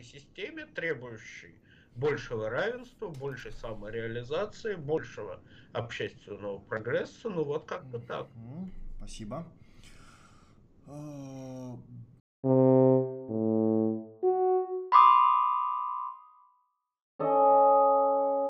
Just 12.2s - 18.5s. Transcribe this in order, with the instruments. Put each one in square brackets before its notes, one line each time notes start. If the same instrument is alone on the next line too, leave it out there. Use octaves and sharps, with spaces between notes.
[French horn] C3
A2
F#4
[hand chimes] B5 C6 D6 D#6
[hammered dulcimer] C#4 A4 D#5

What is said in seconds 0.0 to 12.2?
системе, требующей большего равенства, большей самореализации, большего общественного прогресса. Ну вот как бы так. Спасибо. А,